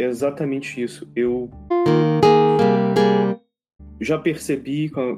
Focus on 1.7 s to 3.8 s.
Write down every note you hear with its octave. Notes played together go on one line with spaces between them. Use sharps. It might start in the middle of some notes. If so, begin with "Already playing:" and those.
Already playing: F4
D#3 A#3
D#3 A#3 G#4
C3 G3 A#3
C3 G3 A#3 G#4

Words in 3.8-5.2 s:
já percebi com,